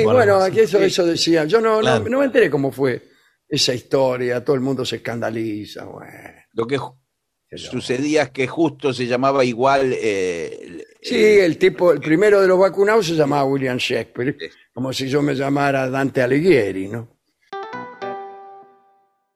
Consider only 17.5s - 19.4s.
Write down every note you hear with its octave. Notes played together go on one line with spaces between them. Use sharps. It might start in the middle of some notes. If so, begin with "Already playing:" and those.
G4
A4
B1 B4
B2 G3 G4